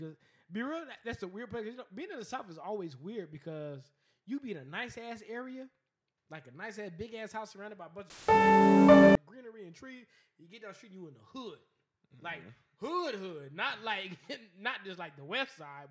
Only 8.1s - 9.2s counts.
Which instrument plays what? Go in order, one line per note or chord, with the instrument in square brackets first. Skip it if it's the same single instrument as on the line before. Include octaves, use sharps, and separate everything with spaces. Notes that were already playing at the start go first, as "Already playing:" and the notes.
[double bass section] E3 G3 C#4 [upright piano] A4
[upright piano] D5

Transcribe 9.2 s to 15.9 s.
of greenery and trees. You get down the street, you in the hood, like hood hood, not like not just like the West Side,